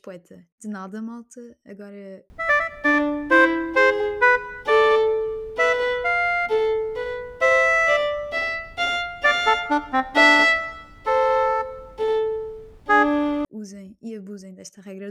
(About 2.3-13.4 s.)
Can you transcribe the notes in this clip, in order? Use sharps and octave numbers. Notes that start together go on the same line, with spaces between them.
E5
D5
E5
D4 D5
E4 C5
G#4 C5
B4
A4 D5
B4 E5
F5
A4
B4
C5 E5
D5
E5
F5
D5 F5
A4
D4
C4
D4 E5
A4 C5
A4
D4 G#4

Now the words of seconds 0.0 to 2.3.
poeta. De nada, malta. Agora